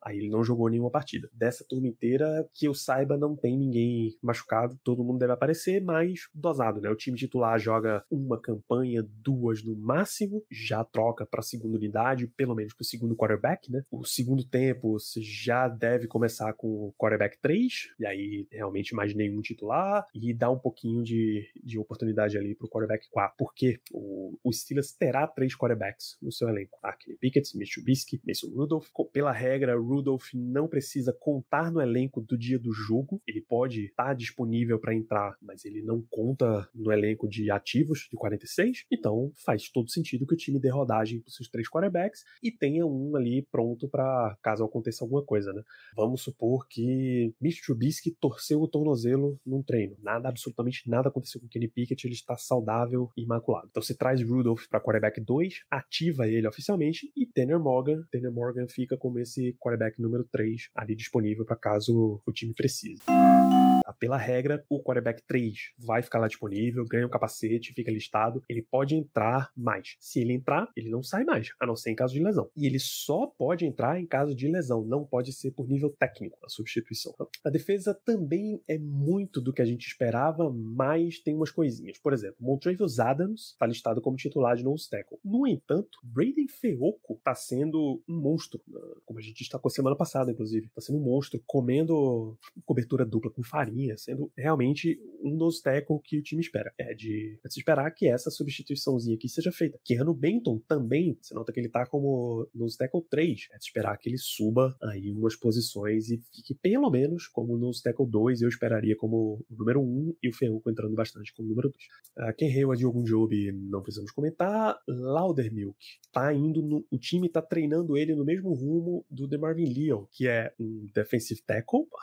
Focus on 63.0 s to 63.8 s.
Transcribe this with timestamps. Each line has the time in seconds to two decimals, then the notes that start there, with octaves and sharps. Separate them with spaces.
63.08 G3 C4 E4 F5
63.51 F#5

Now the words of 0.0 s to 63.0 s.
Aí ele não jogou nenhuma partida. Dessa turma inteira, que eu saiba, não tem ninguém machucado, todo mundo deve aparecer, mas dosado, né? O time titular joga uma campanha, duas no máximo, já troca para segunda unidade, pelo menos pro segundo quarterback, né? O segundo tempo você já deve começar com o quarterback 3, e aí realmente mais nenhum titular, e dá um pouquinho de, de oportunidade ali pro quarterback 4, porque o, o Steelers terá três quarterbacks no seu elenco? Kenny Pickett, Mitch Trubisky, Mason Rudolph. Pela regra, Rudolph não precisa contar no elenco do dia do jogo, ele pode estar tá disponível para entrar, mas ele não conta no elenco de ativos de 46, então faz todo sentido que o time dê rodagem para seus três quarterbacks e tenha um ali pronto para caso aconteça alguma coisa, né? Vamos supor que Mitch Trubisky torceu o tornozelo num treino, nada, absolutamente nada aconteceu com Kenny Pickett, ele está saudável e imaculado. Então você traz Rudolph para quarterback 2, ativa ele oficialmente e Tanner Morgan, Tanner Morgan fica como esse quarterback número 3 ali disponível para caso o time precise.